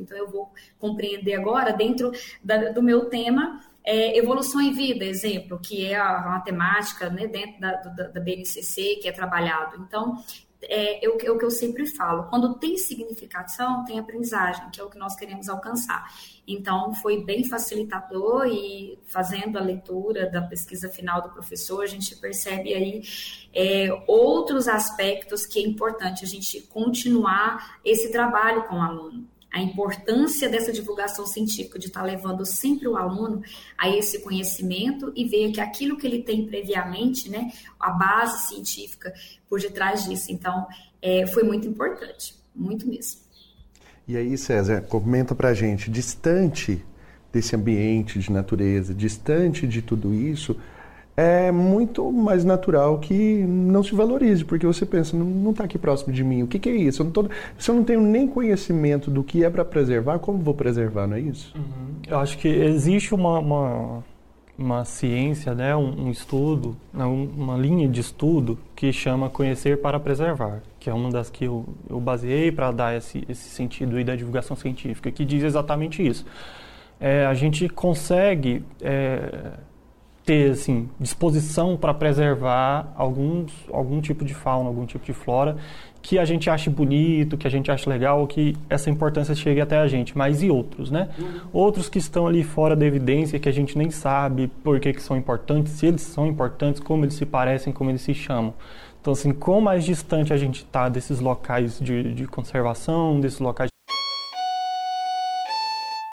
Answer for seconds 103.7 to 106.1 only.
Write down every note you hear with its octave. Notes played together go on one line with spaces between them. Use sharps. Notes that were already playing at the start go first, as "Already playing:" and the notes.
C#6
F#5
A5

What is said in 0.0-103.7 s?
Então, eu vou compreender agora, dentro da, do meu tema, é, evolução em vida, exemplo, que é a matemática né, dentro da, da, da BNCC, que é trabalhado. Então, é, o, que, é, o, que eu sempre falo, quando tem significação, tem aprendizagem, que é o que nós queremos alcançar. Então, foi bem facilitador e fazendo a leitura da pesquisa final do professor, a gente percebe aí é, outros aspectos que é importante a gente continuar esse trabalho com o aluno a importância dessa divulgação científica, de estar levando sempre o aluno a esse conhecimento e ver que aquilo que ele tem previamente, né, a base científica por detrás disso. Então, é, foi muito importante, muito mesmo. E aí, César, comenta pra gente, distante desse ambiente de natureza, distante de tudo isso, é muito mais natural que não se valorize, porque você pensa, não está aqui próximo de mim, o que, que é isso? Eu tô, se eu não tenho nem conhecimento do que é para preservar, como vou preservar, não é isso? Uhum. Eu acho que existe uma, uma, uma ciência, né, um, um estudo, uma linha de estudo que chama Conhecer para Preservar, que é uma das que eu, eu baseei para dar esse, esse sentido aí da divulgação científica, que diz exatamente isso. É, a gente consegue... É, ter assim disposição para preservar alguns, algum tipo de fauna, algum tipo de flora que a gente ache bonito, que a gente ache legal, que essa importância chegue até a gente, mas e outros, né? Outros que estão ali fora da evidência, que a gente nem sabe por que, que são importantes, se eles são importantes, como eles se parecem, como eles se chamam. Então, assim, quanto mais distante a gente está desses locais de, de conservação, desses locais